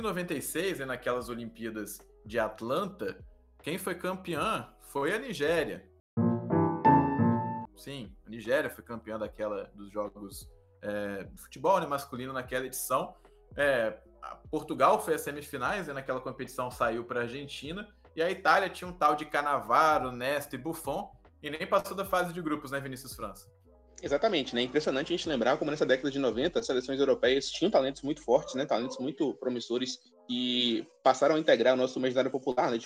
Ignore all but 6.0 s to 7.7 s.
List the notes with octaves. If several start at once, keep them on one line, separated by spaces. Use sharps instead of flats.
A#2 F3
G2 E3
E2 C#3 E3 A5
A#2 F3